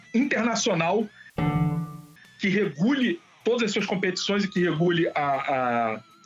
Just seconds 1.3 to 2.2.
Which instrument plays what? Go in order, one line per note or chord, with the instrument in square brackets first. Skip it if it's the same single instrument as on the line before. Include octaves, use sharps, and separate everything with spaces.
[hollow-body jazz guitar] D3 [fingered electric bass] E3
[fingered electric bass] E3